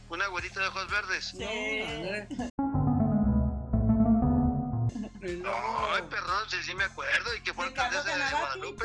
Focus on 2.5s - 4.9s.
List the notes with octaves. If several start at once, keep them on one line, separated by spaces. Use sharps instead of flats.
C#4
A1 G2 D3 C4
B3
A3
G#3
C#2 B2
A#1 A2 A3
A3
A3
A#3
E1 D2 C#3 B3
A#2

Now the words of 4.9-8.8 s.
Ay, perdón, sí, sí me acuerdo. Y que fue Ricardo alcaldesa de Canavati Guadalupe.